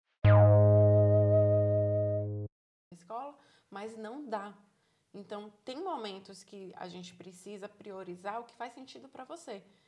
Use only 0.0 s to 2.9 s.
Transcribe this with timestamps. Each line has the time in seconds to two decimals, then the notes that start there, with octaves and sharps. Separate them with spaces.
0.25 G#2 D#5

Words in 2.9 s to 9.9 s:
escola, mas não dá. Então, tem momentos que a gente precisa priorizar o que faz sentido para você.